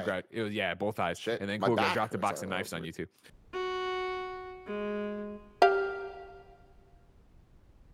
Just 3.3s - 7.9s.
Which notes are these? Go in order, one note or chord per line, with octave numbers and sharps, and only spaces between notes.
F#4
G#3
G4 F5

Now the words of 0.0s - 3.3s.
Cool it was yeah, both eyes. Shit, and then Cool Guy dropped the boxing knives on you too.